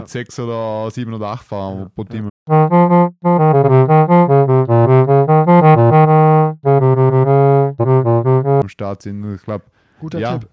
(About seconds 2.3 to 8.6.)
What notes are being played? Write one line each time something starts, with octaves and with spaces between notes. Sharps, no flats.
D#3
F3
F3
F3
D#3
C#3
C#3
C3
D#3
F3
C#3
C3
A#2
C3
C#3
D#3
F3
D#3
A#2
D#3
D#3
C#3
C3
C3
C3
C#3
A#2
C3
A#2
C3
C#3